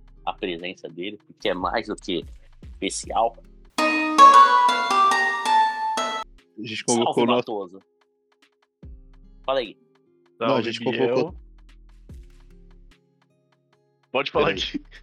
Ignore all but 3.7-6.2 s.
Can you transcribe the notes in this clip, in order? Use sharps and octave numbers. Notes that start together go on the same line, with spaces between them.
D#4
C#5
B4
F5
G4
A#5
A5
E5